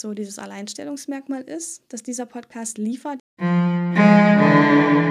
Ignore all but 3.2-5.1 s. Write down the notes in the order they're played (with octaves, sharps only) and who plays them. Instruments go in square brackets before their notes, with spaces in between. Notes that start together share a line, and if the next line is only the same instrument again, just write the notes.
[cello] F3
F3 G#3
D3 E3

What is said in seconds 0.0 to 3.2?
so dieses Alleinstellungsmerkmal ist, dass dieser Podcast liefert.